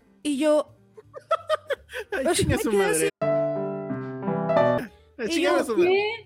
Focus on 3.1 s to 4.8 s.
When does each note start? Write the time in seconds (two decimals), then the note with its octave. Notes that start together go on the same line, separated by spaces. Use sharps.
3.22 D3 E5
3.56 G3
3.90 C3
4.22 E3 G3
4.49 E5
4.56 B2 D5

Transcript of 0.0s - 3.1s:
Y yo, Ay, chinga su madre.